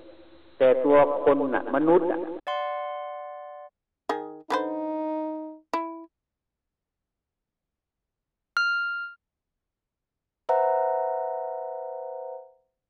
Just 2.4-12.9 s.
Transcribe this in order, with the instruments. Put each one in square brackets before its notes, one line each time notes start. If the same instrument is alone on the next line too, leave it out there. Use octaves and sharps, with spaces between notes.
[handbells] D5 F#5 C6
[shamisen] D#3 G#4
[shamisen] D3 B4 C5 [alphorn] D#4
[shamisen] E4
[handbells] F6
[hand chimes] B4 C5 E5 F#5 A#5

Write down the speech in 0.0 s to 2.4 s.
แต่ตัวคนน่ะ มนุษย์น่ะ